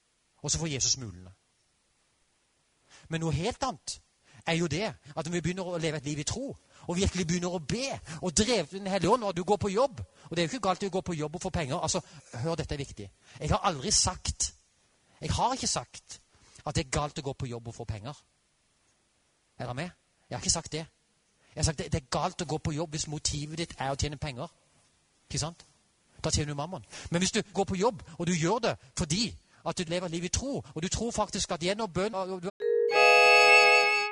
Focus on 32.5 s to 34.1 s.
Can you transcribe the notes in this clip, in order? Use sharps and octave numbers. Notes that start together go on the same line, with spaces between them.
G#4 A#4
G#4 B4 D#5 F5 C#7 E7